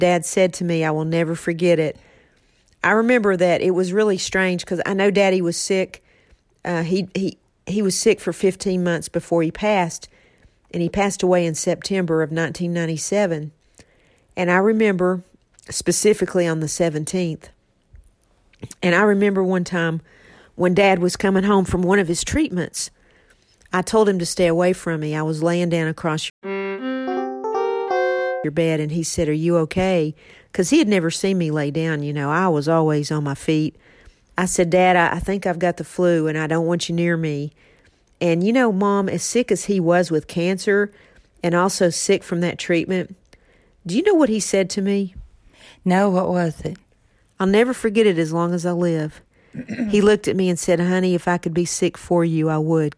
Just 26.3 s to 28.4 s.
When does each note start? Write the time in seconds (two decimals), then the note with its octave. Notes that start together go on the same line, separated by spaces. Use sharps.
26.44 G3
26.81 C4
27.07 F#4
27.17 G4
27.44 A4
27.53 G4 A#4
27.90 F#4 C5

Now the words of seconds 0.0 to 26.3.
Dad said to me. I will never forget it. I remember that it was really strange because I know Daddy was sick. Uh, he he he was sick for 15 months before he passed, and he passed away in September of 1997. And I remember specifically on the 17th. And I remember one time when Dad was coming home from one of his treatments. I told him to stay away from me. I was laying down across